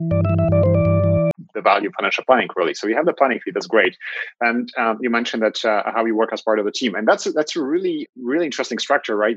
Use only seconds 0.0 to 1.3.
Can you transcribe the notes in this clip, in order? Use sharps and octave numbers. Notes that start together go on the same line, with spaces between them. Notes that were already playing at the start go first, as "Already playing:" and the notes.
Already playing: E3
G2 D5
E5
E3
E5
G2 D5
E3 C5
D5
G2
E3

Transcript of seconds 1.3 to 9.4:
the value of financial planning really. So you have the planning fee, that's great. And um, you mentioned that uh, how you work as part of the team, and that's that's a really really interesting structure, right?